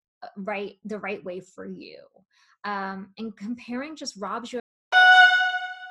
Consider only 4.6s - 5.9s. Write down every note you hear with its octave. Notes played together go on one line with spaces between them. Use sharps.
F#5